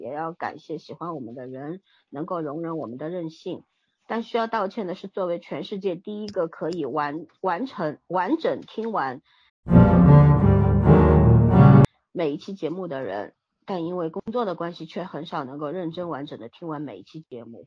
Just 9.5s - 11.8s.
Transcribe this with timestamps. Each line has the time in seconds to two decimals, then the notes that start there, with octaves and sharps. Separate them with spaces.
9.69 A#1 F2 B2 F3 G3
10.00 D#2 D3
10.37 D2 G#2 G3
10.82 D#2 D3 D#3 F#3 G#3 A3
11.20 A#2
11.52 A#1 A2 C#3 F#3 G3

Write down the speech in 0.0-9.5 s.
也要感谢喜欢我们的人，能够容忍我们的任性。但需要道歉的是，作为全世界第一个可以完完成完整听完